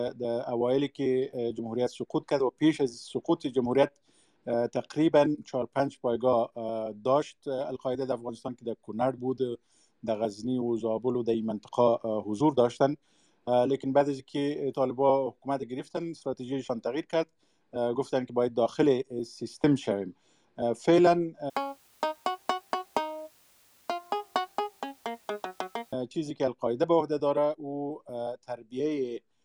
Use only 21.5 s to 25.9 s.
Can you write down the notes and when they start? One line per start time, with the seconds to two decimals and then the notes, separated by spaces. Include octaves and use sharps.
21.56 C#4
22.03 D#4
22.26 F#4
22.49 F#4
22.73 F#4
22.96 D#4
23.90 F4
24.12 G#4
24.36 F#4
24.58 G#4
24.83 C#4
25.06 A#3
25.29 G#3
25.44 F#3
25.60 F#3
25.75 A#3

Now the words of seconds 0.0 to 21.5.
در اوایلی که جمهوریت سقوط کرد و پیش از سقوط جمهوریت تقریبا چهار پنج پایگاه داشت. القاعده در افغانستان که در کنر بود در غزنی و زابل و در این منطقه حضور داشتن. لیکن بعد از که طالبا حکومت گرفتن استراتژیشان تغییر کرد. گفتن که باید داخل سیستم شویم. فعلا